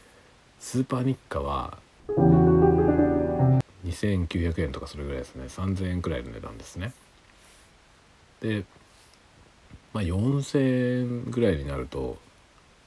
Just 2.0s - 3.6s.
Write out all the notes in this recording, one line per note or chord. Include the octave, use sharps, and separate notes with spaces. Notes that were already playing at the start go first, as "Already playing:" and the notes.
G#4
E2 C#3 E3 G4
F#4
F#4
G4
G#4
D4
D4
C3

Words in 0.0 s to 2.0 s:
スーパーニッカは